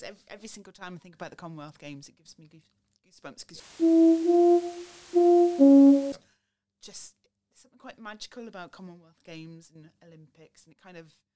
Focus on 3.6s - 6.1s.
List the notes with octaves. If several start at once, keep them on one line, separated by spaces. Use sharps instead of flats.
E4
F4
F4
C#4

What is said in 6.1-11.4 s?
Yep. just there's something quite magical about Commonwealth Games and Olympics, and it kind of